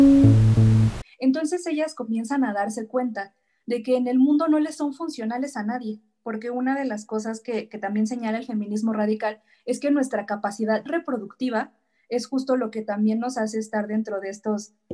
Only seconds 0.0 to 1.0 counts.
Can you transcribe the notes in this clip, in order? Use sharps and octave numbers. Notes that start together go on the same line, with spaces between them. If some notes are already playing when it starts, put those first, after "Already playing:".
Already playing: C#4
A2
A2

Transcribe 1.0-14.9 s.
Entonces ellas comienzan a darse cuenta de que en el mundo no les son funcionales a nadie, porque una de las cosas que, también señala el feminismo radical es que nuestra capacidad reproductiva es justo lo que también nos hace estar dentro de estos,